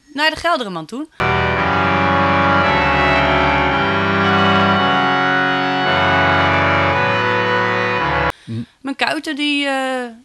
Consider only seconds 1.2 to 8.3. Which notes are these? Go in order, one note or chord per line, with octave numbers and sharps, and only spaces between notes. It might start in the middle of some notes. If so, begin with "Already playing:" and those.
Already playing: E2 B2 G3 D5
F#2 C#3 E3 G3 C#4
D2 C#3 F#3 A3 E5
G5
G2 E3 G3 C#4
F#5
C#3 F#3 C#4
F#2 C#3 E3 A3
D5
A2 F#3 B3 B4
B4
D2 C#3 E3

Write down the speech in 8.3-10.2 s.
Mm. Mijn kuiten, die, eh,